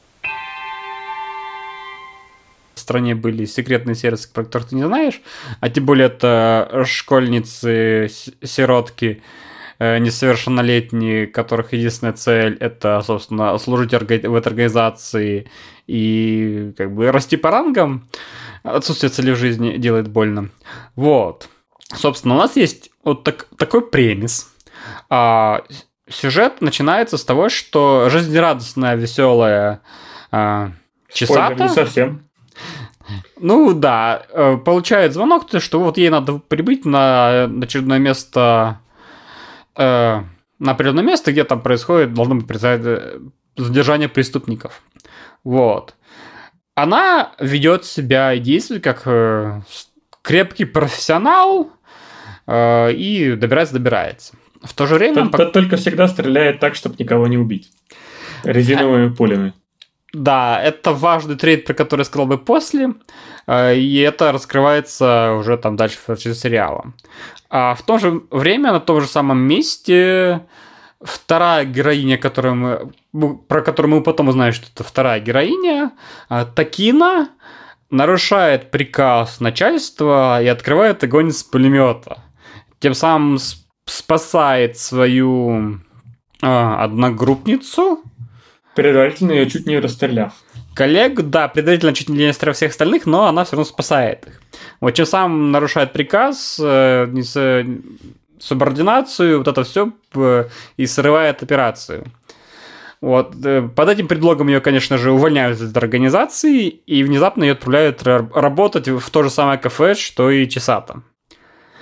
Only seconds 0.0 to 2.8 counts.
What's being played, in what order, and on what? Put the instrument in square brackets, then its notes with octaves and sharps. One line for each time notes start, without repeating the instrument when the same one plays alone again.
[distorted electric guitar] G4 G5 [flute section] A5 [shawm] C6 [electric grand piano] D#7 E7